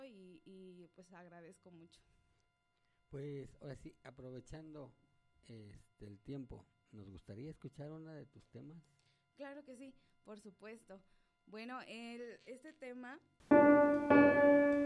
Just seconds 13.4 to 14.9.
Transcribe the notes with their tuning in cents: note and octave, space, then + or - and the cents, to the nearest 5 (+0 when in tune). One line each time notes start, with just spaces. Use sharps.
D4 -15
D4 -40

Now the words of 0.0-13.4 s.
y, y pues agradezco mucho. Pues ahora sí, aprovechando este, el tiempo, ¿Nos gustaría escuchar una de tus temas? Claro que sí, por supuesto. Bueno, el, este tema